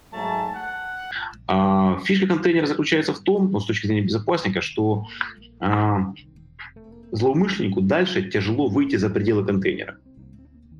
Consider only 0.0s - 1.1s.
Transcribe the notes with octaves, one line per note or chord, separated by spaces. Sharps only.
G#2 F#3 A3 A5
F#5